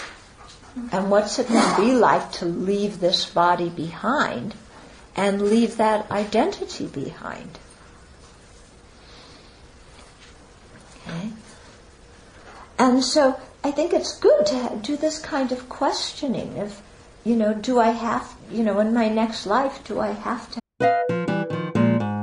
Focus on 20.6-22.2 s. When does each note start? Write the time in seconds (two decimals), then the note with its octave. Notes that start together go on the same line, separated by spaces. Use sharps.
20.80 B4 D#5 F5
21.09 F3
21.28 E3 G3
21.50 D#3 F3
21.75 A#2 F3 G#3
22.00 G#2